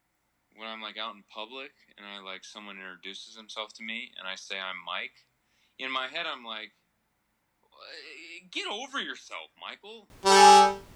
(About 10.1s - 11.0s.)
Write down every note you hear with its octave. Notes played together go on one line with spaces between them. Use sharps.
G3 G#4 A4